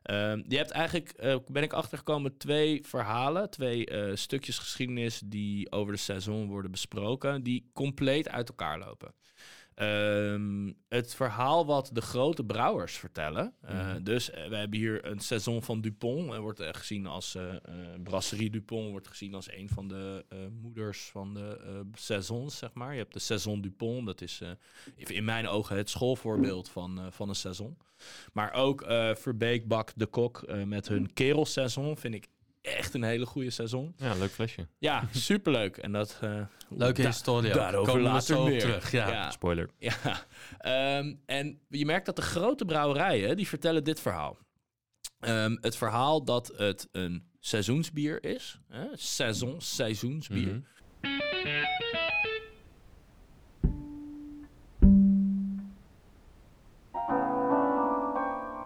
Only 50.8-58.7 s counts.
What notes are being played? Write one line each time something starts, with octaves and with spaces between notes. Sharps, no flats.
C#4
D5
F#4
D3
F#5
A#4
E4
G#5
A4
D4
G3
F5 G5 A#5
A2 C#3 B3
A3 C#4 D4 E5
A#3
C5 G5 C#6